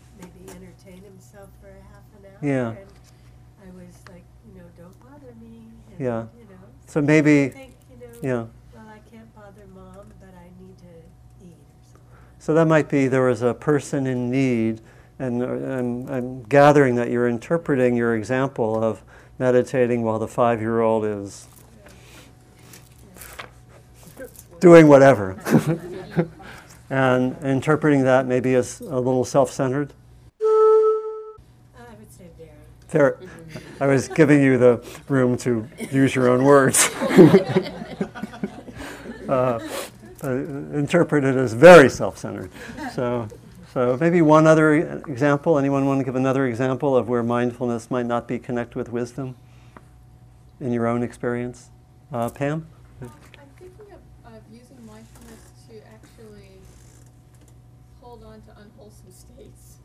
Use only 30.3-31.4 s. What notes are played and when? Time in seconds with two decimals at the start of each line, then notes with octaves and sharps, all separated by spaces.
30.41 A4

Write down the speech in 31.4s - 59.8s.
I would say very. There, I was giving you the room to use your own words. uh, uh, interpret as very self centered. So, so maybe one other example. Anyone want to give another example of where mindfulness might not be connected with wisdom in your own experience? Uh, Pam? Thinking of, of using mindfulness to actually hold on to unwholesome states.